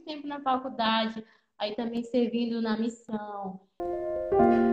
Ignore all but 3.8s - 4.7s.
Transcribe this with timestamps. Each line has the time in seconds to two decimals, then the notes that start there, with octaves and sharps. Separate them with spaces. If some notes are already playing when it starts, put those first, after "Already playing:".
Already playing: F4 C5
3.93 D#5
4.16 C5
4.32 G4
4.39 A#3 F4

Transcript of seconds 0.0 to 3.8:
tempo na faculdade, aí também servindo na missão,